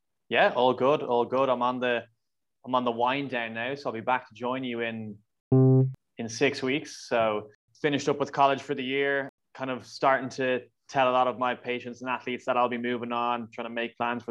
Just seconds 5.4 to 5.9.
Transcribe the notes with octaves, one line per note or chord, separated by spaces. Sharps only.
C3